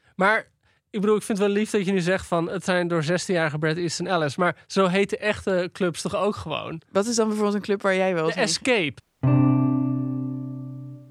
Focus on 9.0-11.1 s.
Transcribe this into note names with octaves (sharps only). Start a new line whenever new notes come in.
C3 D4